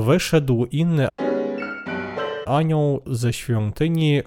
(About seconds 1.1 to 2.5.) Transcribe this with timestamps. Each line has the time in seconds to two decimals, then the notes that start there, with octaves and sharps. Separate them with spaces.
1.18 D#3 G3 G#3 B3 C#4
1.58 F6 C#7 E7
1.86 B1 G2 B2 F#6 D7
2.16 D3 D4 C5 E6 G6 F#7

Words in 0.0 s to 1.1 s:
wyszedł inny